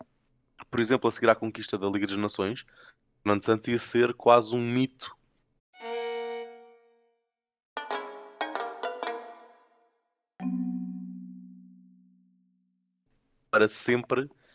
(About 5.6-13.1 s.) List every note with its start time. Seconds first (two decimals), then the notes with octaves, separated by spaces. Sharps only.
5.77 A#3 F#5
7.77 D4
7.91 G#3 C#4 E4
8.41 D#4 C#5 G#5
8.55 G3 A#3
8.83 B4 F5
9.03 A#3 E4
10.40 F#3 B3 C4